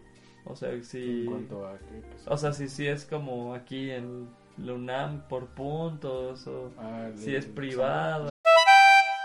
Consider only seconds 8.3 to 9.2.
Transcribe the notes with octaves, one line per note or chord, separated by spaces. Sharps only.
E5
B5
G5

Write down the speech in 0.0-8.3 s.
O sea, si... En cuanto a que... que- O sea, si, si es como aquí en la UNAM por puntos o ah, de- si es privada.